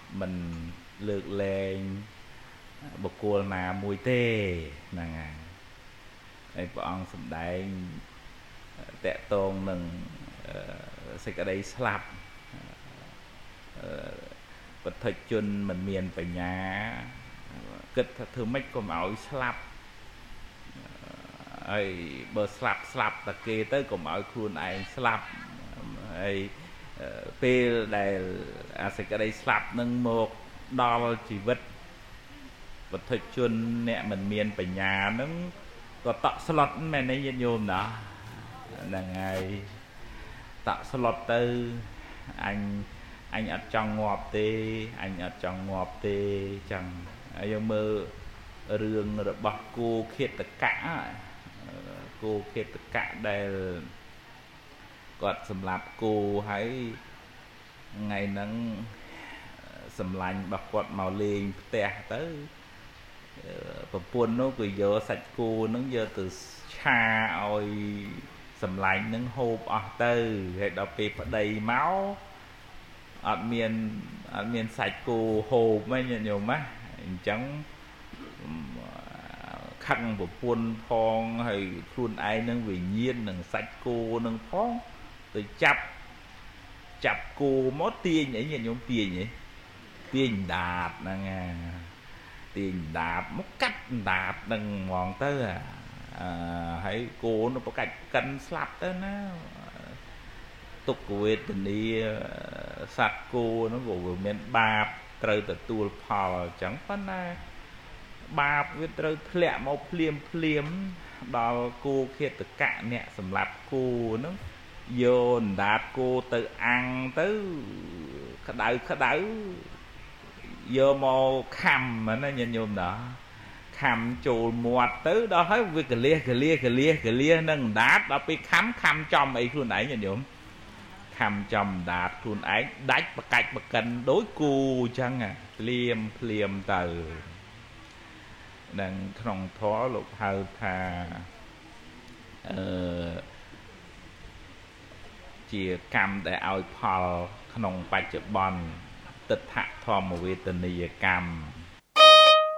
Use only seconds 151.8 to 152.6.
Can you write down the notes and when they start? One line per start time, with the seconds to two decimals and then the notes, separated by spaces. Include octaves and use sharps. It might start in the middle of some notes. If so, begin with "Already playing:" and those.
151.97 D#5